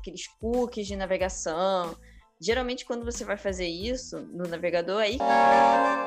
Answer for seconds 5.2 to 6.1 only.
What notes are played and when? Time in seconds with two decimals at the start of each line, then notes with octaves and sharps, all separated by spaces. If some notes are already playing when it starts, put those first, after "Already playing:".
Already playing: G3 A#3 C#4
5.29 C#5
5.50 D5
5.72 C5
5.84 D5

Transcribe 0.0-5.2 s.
aqueles cookies de navegação. Geralmente, quando você vai fazer isso no navegador, é aí